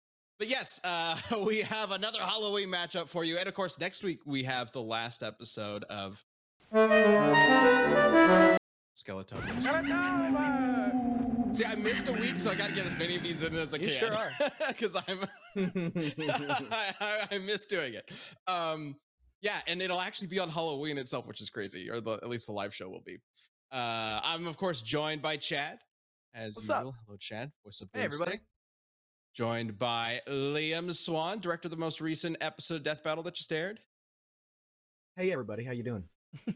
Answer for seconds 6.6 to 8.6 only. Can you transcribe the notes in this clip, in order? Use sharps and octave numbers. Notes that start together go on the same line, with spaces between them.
A3
D#5
G#3
D3
A#5
C4
B4
D2
D5
E4
F#3
E5